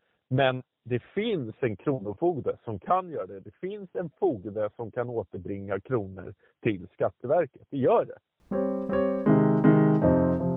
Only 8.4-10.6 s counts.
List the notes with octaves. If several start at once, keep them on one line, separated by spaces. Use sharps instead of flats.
G3 C4 G4 C#5
G3 C4 G4 C#5
C3 D#3 G#3
C3 D#3 G#3
F2 C3 F3 C4 D#4
C3 F3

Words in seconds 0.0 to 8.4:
Men det finns en kronofogde som kan göra det. Det finns en fogde som kan återbringa kronor till Skatteverket. Det gör det.